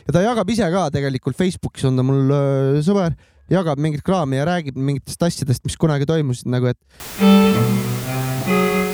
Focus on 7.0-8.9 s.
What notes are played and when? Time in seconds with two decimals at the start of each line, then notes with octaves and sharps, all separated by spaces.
7.18 G3 A4
7.55 B2
8.05 C3
8.44 F#3 G#4